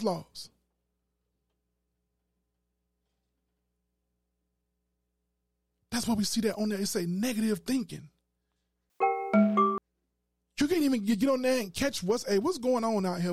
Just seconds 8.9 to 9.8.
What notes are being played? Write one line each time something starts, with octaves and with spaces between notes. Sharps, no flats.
G4 A#4 G5
G#3
G4 D6